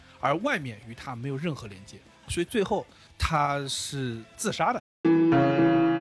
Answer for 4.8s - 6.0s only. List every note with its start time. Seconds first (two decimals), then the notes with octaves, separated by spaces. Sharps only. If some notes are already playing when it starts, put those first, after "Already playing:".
5.05 E3
5.32 C#3
5.58 E3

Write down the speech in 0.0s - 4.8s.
而外面与他没有任何连接，所以最后他是自杀的。